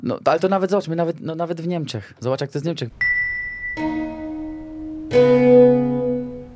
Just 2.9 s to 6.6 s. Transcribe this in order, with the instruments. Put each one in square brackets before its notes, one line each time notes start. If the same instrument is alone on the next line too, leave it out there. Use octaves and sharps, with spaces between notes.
[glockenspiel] B6
[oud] D#2 D#4
C#3 B3 B4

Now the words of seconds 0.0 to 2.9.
No, ale to nawet, zobacz, my nawet, no, nawet w Niemczech. Zobacz, jak to jest w Niemczech.